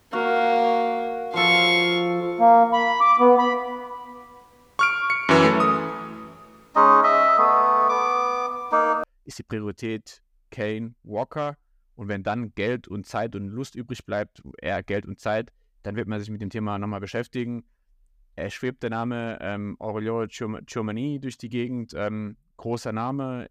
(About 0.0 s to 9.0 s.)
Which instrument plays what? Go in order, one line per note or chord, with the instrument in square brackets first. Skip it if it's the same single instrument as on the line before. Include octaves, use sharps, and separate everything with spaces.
[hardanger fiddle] A#3 [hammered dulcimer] F#4 F5
[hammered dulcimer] F3 A4 [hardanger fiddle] F5 C#6
[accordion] A#3
B5
D6
B3
B5
[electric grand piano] C#6 F6 D7
C#7
F#2 E3
A3
D#6
[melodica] G#3 C#4 D#4 D#5
D#5 E5
A3 B3
B3 D6
A#3 D#4